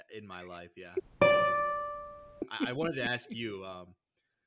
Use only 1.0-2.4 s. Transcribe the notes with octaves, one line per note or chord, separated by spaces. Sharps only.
D5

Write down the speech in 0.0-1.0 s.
in my life. Yeah.